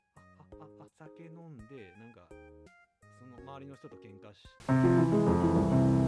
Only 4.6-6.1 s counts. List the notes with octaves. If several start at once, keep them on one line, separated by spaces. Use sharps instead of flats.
C3
F3
E3
G#3
F2
E3
C2
C3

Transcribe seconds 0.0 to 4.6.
ああああ酒飲んでなんかその周りの人と喧嘩し